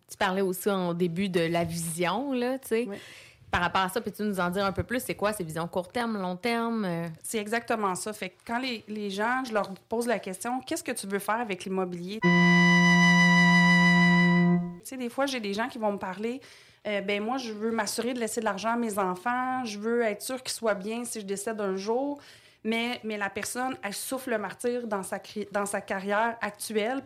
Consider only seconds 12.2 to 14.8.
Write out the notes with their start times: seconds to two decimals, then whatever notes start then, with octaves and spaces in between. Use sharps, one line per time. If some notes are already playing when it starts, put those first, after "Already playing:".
12.23 F3 B5